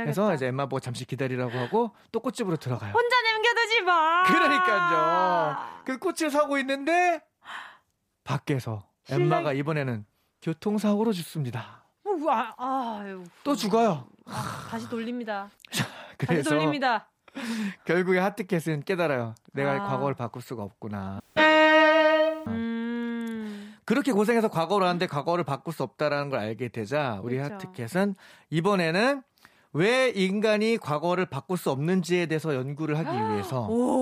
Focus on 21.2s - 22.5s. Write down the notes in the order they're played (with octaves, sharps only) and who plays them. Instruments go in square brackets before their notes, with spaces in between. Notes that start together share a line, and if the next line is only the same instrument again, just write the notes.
[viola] D#4 [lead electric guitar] D#5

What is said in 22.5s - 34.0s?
음. 그렇게 고생해서 과거를 하는데 과거를 바꿀 수 없다라는 걸 알게 되자 우리 그렇죠. 하트캣은 이번에는 왜 인간이 과거를 바꿀 수 없는지에 대해서 연구를 하기 위해서